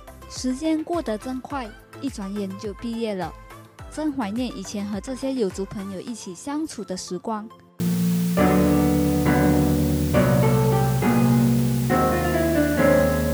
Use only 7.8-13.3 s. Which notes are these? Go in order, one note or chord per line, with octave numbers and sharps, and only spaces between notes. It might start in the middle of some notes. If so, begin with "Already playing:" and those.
Already playing: A#2 F3 A3
D#2 D3 F#3 B3 D5
D#2 D3 F#3 B3
C2 A#2 F#3 B3 D5
A4
G4
C2 A#2 F#3 B3 G#4
D#2 D#3 G#3 C4 F#4
F4
F4
E4
D4
D#2 D#3 G#3 C4 C#4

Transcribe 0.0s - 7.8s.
时间过得真快，一转眼就毕业了，真怀念以前和这些有族朋友一起相处的时光。